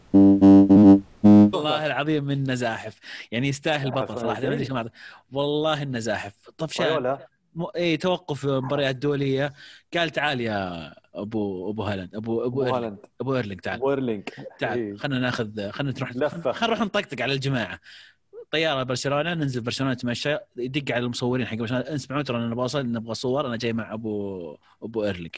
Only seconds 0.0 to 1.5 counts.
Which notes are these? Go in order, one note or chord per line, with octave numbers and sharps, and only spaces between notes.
G2
G2
G2
G#2
G2
G#2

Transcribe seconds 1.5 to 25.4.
والله العظيم منه زاحف يعني يستاهل زاحف، بطل صراحة. ما أدري. والله إنه زاحف طفشان م... إي توقف مباريات دولية قال تعال يا أبو أبو هالاند أبو أبو أبو. هالاند أبو ايرلينج تعال ويرلينج تعال إيه. خلينا ناخذ خلينا نروح لفة. خلينا نروح نطقطق على الجماعة طيارة برشلونة ننزل برشلونة نتمشى. يدق على المصورين حق برشلونه اسمعوا ترى أنا بوصل نبغى صور. أنا جاي مع أبو أبو ايرلينج